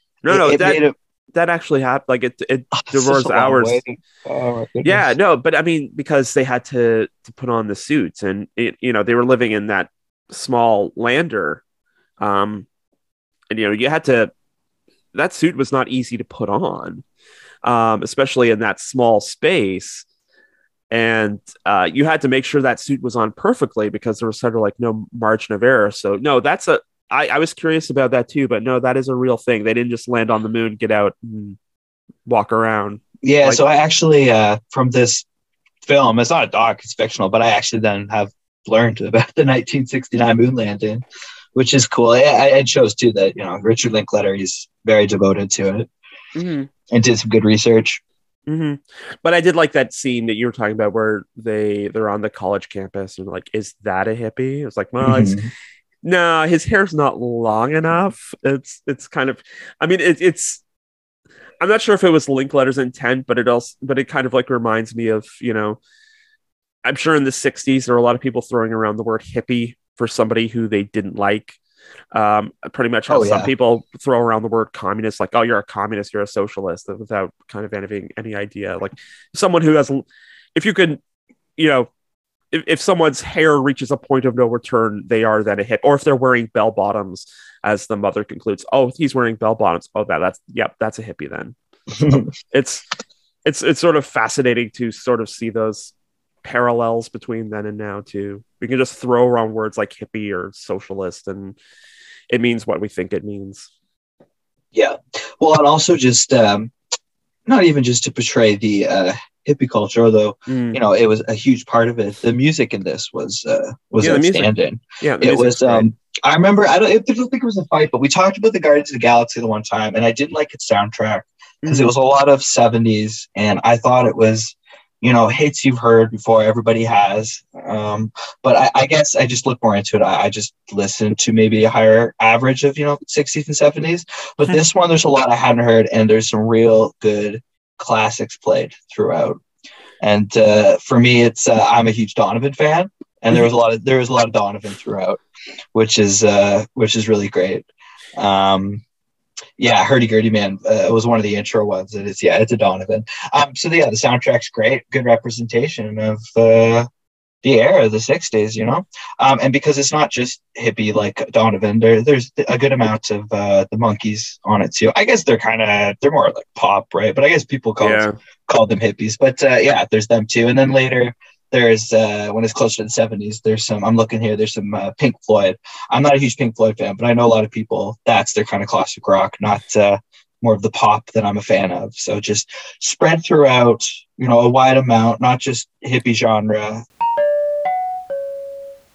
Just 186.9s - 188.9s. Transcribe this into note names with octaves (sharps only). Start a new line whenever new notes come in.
A#5
D5
F#5
C#5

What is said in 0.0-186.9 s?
No, it- no, it that made it- that actually happened. Like it, it there such was hours. Oh. Yeah, no, but I mean, because they had to to put on the suits, and it, you know, they were living in that small lander, um, and you know, you had to. That suit was not easy to put on, um, especially in that small space, and uh, you had to make sure that suit was on perfectly because there was sort of like no margin of error. So no, that's a. I, I was curious about that too, but no, that is a real thing. They didn't just land on the moon, get out, and walk around. Yeah, Like- so I actually uh from this film, it's not a doc, it's fictional, but I actually then have learned about the 1969 moon landing, which is cool. It, it shows too that you know Richard Linklater is very devoted to it Mm-hmm. and did some good research. hmm But I did like that scene that you were talking about where they they're on the college campus and like, is that a hippie? It's like, well, it's Mhm. No, his hair's not long enough. It's it's kind of, I mean, it, it's. I'm not sure if it was Linklater's intent, but it also, but it kind of like reminds me of you know, I'm sure in the '60s there were a lot of people throwing around the word hippie for somebody who they didn't like. Um, pretty much how Oh, some yeah. people throw around the word communist, like, oh, you're a communist, you're a socialist, without kind of having any idea. Like someone who has, if you could, you know, if, if someone's hair reaches a point of no return, they are then a hip. Or if they're wearing bell bottoms, as the mother concludes, oh, he's wearing bell bottoms. Oh, that that's yep, that's a hippie then. It's it's it's sort of fascinating to sort of see those parallels between then and now too. We can just throw around words like hippie or socialist and it means what we think it means. yeah. Well, and also just um not even just to portray the uh hippie culture, although Mm. you know it was a huge part of it. The music in this was uh was Yeah, outstanding. Yeah, it was um i remember i don't, I don't think it was a fight but we talked about the guardians of the galaxy the one time and i didn't like its soundtrack because it Mhm. was a lot of 70s and i thought it was you know hits you've heard before everybody has um but i, I guess i just looked more into it I, I just listened to maybe a higher average of you know 60s and 70s but Mhm. this one there's a lot i hadn't heard and there's some real good classics played throughout and uh, for me it's uh, i'm a huge donovan fan and there was a lot of there was a lot of donovan throughout which is uh which is really great um yeah, Hurdy Gurdy Man uh, was one of the intro ones. And It is, yeah, it's a Donovan. Um, so yeah, the soundtrack's great, good representation of uh, the era, of the '60s, you know. Um, and because it's not just hippie like Donovan, there, there's a good amount of uh, the Monkees on it too. I guess they're kind of they're more like pop, right? But I guess people call Yeah. called them hippies. But uh, yeah, there's them too. And then later, there's uh, when it's closer to the 70s, there's some. I'm looking here. There's some uh, Pink Floyd. I'm not a huge Pink Floyd fan, but I know a lot of people. That's their kind of classic rock, not uh, more of the pop that I'm a fan of. So just spread throughout, you know, a wide amount, not just hippie genre.